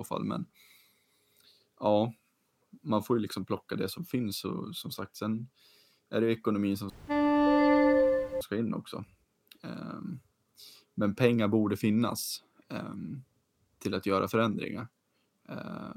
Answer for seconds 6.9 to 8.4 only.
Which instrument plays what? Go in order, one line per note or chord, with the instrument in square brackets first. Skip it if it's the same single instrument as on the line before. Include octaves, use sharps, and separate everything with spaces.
[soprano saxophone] D4
[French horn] C5